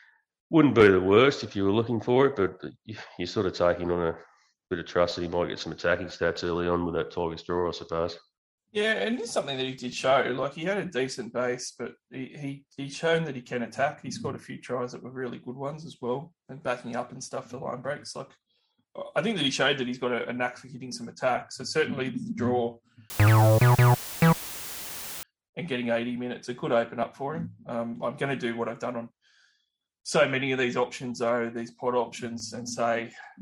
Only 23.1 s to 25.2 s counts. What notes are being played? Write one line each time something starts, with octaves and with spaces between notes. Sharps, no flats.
G#2
A2
B2
B2
E3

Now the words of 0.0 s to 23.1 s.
wouldn't be the worst if you were looking for it, but you're sort of taking on a bit of trust that he might get some attacking stats early on with that Tigers draw, I suppose. Yeah, and it's something that he did show. Like he had a decent base, but he he he's shown that he can attack. He scored a few tries that were really good ones as well, and backing up and stuff for line breaks. Like I think that he showed that he's got a, a knack for hitting some attacks. So certainly the draw